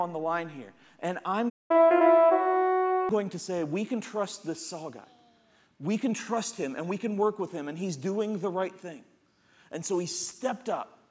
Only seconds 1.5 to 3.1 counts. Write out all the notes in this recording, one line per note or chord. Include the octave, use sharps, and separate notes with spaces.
E4
F4
E4
F#4